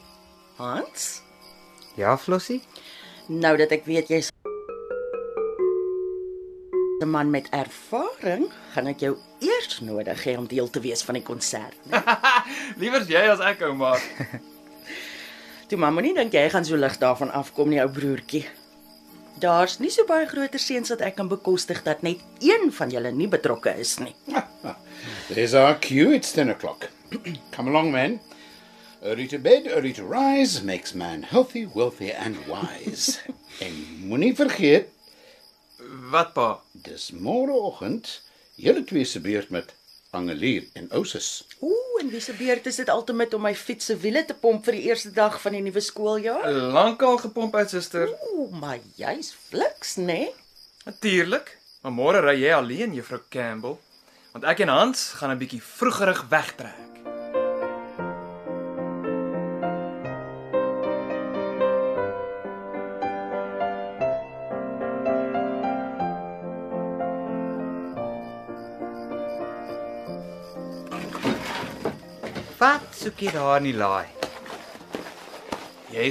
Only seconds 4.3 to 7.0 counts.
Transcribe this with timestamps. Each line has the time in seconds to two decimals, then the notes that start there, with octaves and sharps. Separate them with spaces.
4.45 G#4
4.69 A#4
4.91 B4
5.13 A#4
5.37 A4
5.59 F#4
6.73 F#4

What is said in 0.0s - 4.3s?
Hans, Ja, Flossie? nou dat ek weet jy's